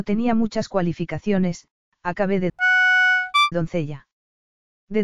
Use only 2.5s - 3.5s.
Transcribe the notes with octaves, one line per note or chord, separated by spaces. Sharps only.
F#5
D6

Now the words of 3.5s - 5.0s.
doncella. ¿De